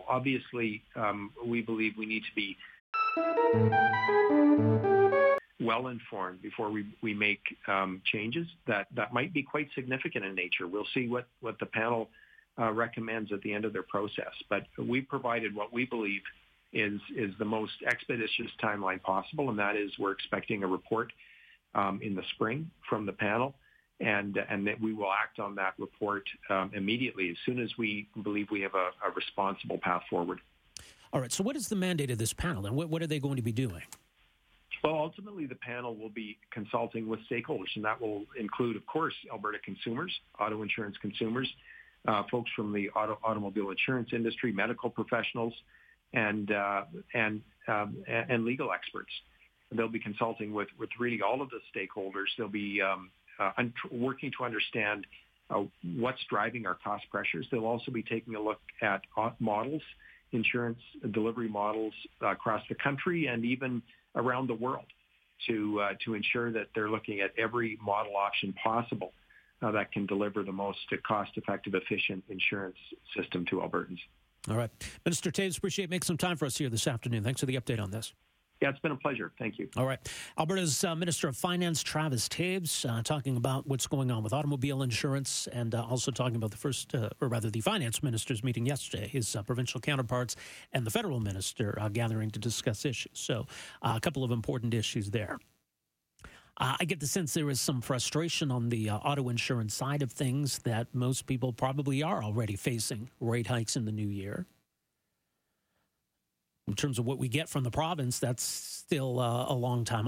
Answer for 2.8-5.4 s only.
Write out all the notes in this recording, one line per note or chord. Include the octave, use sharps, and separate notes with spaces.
E6
E4
A#4
A2
G5
B5
G#4
D4
A2
G4
C#5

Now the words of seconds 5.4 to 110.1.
well informed before we, we make um, changes that, that might be quite significant in nature. We'll see what, what the panel uh, recommends at the end of their process. But we provided what we believe is is the most expeditious timeline possible, and that is we're expecting a report um, in the spring from the panel, and and that we will act on that report um, immediately as soon as we believe we have a, a, responsible path forward. All right. So, what is the mandate of this panel, and what, what are they going to be doing? Well, ultimately, the panel will be consulting with stakeholders, and that will include, of course, Alberta consumers, auto insurance consumers, uh, folks from the auto, automobile insurance industry, medical professionals, and uh, and um, and legal experts. They'll be consulting with with really all of the stakeholders. They'll be um, uh, un- working to understand uh, what's driving our cost pressures. They'll also be taking a look at models, insurance delivery models across the country and even around the world to uh, to ensure that they're looking at every model option possible uh, that can deliver the most cost-effective, efficient insurance system to Albertans. All right. Minister Toews, appreciate making some time for us here this afternoon. Thanks for the update on this. Yeah, it's been a pleasure. Thank you. All right. Alberta's uh, Minister of Finance, Travis Toews, uh, talking about what's going on with automobile insurance and uh, also talking about the first, uh, or rather, the finance minister's meeting yesterday, his uh, provincial counterparts and the federal minister uh, gathering to discuss issues. So, a couple of important issues there. Uh, I get the sense there is some frustration on the uh, auto insurance side of things that most people probably are already facing rate hikes in the new year. In terms of what we get from the province, that's still uh, a long time